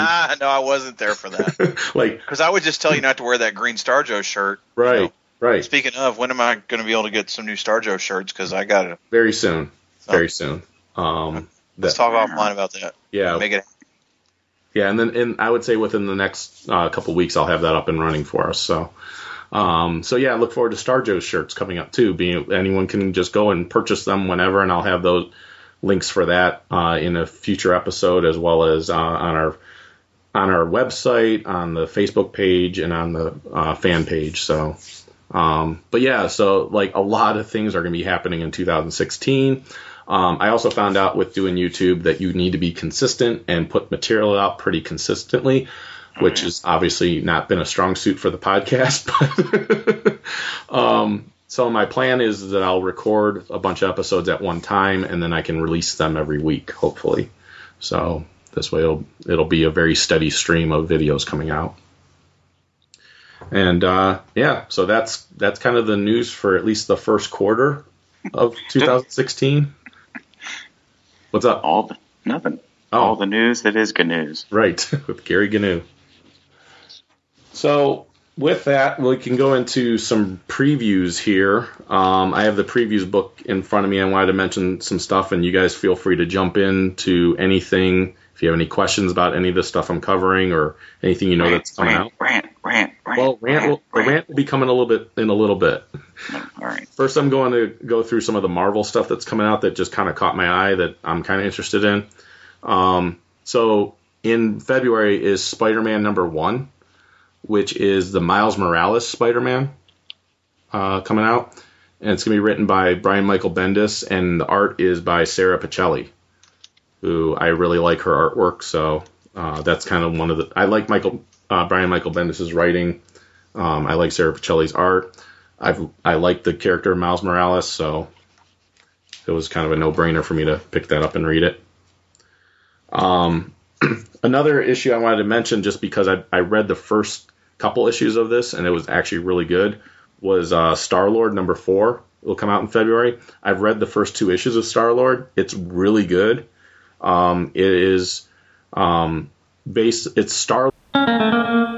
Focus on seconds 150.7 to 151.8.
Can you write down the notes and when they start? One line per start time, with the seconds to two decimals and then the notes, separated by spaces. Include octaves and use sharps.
150.95 C#4
151.07 A#3
151.20 A3
151.32 A#3
151.45 A#3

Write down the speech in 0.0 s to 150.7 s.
Ah, no, I wasn't there for that like because I would just tell you not to wear that green Star Joe shirt. you right, know. right, Speaking of, when am I going to be able to get some new Star Joe shirts? Because I got to. very soon, Oh. very soon." Um, Let's that- talk offline about that. yeah, Make it. Yeah, and then and I would say within the next uh, couple weeks I'll have that up and running for us. So, um, so yeah, look forward to Star Joe's shirts coming up too. Being anyone can just go and purchase them whenever, and I'll have those links for that uh, in a future episode as well as uh, on our on our website, on the Facebook page, and on the uh, fan page. So, um, but yeah, so like a lot of things are going to be happening in 2016. Um, I also found out with doing YouTube that you need to be consistent and put material out pretty consistently, which has obviously not been a strong suit for the podcast. But um, so my plan is that I'll record a bunch of episodes at one time and then I can release them every week, hopefully. So this way it'll it'll be a very steady stream of videos coming out. And uh, yeah, so that's that's kind of the news for at least the first quarter of 2016. What's up? All the nothing. Oh. All the news that is good news. Right, with Gary Gnu. So with that, we can go into some previews here. Um, I have the previews book in front of me. I wanted to mention some stuff, and you guys feel free to jump into anything if you have any questions about any of the stuff I'm covering or anything you know rant, that's coming rant, out. rant, Well, rant will, the rant will be coming a little bit in a little bit. All right. First, I'm going to go through some of the Marvel stuff that's coming out that just kind of caught my eye that I'm kind of interested in. Um, so in February is Spider-Man number one, which is the Miles Morales Spider-Man uh, coming out, and it's going to be written by Brian Michael Bendis, and the art is by Sara Pichelli, who I really like her artwork. So uh, that's kind of one of the I like Michael uh, Brian Michael Bendis's writing. Um, I like Sara Pichelli's art. I've I like the character of Miles Morales, so it was kind of a no brainer for me to pick that up and read it. Um, another issue I wanted to mention, just because I, I read the first couple issues of this and it was actually really good, was uh, Star Lord number four. It will come out in February. I've read the first two issues of Star Lord. It's really good. Um, it is um, based. It's Star